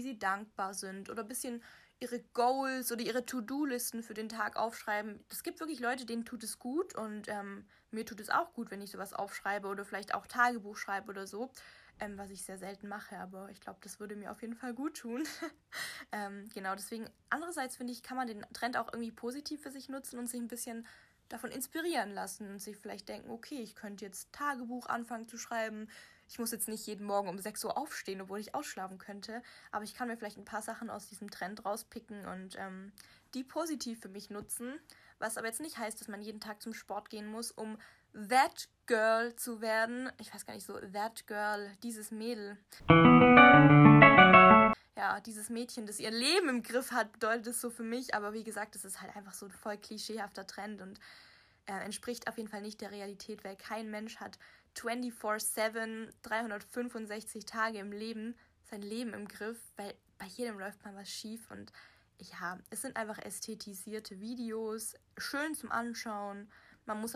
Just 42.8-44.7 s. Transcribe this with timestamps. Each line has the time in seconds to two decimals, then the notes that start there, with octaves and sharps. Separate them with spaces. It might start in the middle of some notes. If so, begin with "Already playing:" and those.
42.90 E3
43.05 B3
43.21 B3
43.37 C#4 D5 F#5
43.53 D3
43.70 D3
43.85 A3
44.02 C#4 C#5 E5
44.17 F#3 D5 F#5
44.33 F#3 C#5 E5
44.51 A3